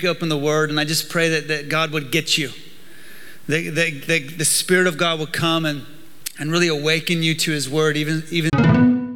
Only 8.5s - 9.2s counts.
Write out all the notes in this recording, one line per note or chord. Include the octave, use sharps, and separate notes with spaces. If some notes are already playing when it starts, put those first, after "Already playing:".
C#3
A#3
E3
A2
B3